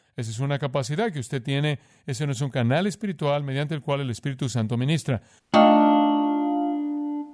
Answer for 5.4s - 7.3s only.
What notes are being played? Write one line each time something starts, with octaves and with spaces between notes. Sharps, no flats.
A3 D4 D#4 F4 F5 C#6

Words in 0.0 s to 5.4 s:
Esa es una capacidad que usted tiene. Ese no es un canal espiritual mediante el cual el Espíritu Santo ministra.